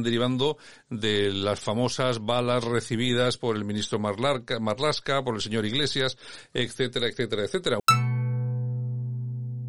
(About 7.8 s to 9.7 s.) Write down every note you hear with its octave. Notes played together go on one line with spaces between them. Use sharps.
B2 A3 E6 C#7